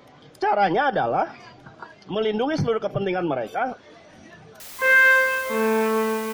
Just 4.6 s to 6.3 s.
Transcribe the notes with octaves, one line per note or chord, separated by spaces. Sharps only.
C5
A3